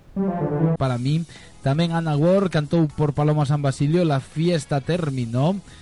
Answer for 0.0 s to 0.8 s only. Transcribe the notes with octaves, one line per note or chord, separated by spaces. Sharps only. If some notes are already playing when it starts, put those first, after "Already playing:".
G3
F3
D3
D3
E3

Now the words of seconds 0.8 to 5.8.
para mí Tamén Ana Ward cantou por Paloma San Basilio La fiesta terminó